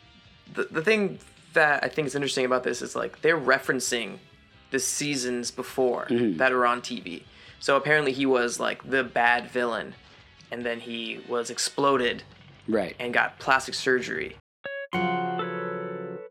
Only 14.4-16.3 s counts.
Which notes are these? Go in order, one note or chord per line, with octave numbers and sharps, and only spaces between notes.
C#5
C#3 F3 F#3 F#5 C6
A4 B4 C#5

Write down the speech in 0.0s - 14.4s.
the, the thing that I think is interesting about this is like they're referencing the seasons before mm-hmm. that are on TV. So apparently he was like the bad villain, and then he was exploded Right. and got plastic surgery.